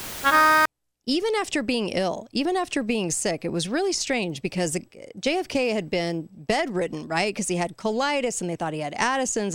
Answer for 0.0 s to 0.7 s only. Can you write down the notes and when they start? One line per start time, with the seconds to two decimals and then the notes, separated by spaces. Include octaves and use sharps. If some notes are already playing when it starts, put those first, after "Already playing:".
0.25 C#4
0.32 D#4